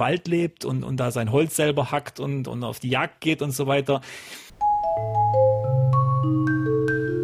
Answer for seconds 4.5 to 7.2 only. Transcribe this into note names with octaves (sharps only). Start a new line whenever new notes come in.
G#5
E5
A2
G#5
C5
C3
C#6
D#4
G6
A4
G6
F4